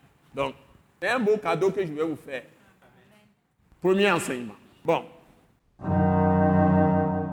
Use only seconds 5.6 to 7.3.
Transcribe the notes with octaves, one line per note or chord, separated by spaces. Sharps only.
F#2 D#3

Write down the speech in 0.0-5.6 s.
Donc, c'est un beau cadeau que je vais vous faire. Premier enseignement. Bon.